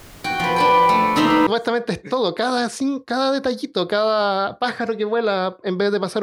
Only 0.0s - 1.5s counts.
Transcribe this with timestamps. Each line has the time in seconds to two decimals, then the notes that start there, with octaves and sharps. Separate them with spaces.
0.24 F#4 G5
0.40 F3 B4
0.56 D4 B4 G5
0.89 A3
1.16 D3 D4 D#4 E5 A#5 C6
1.30 B4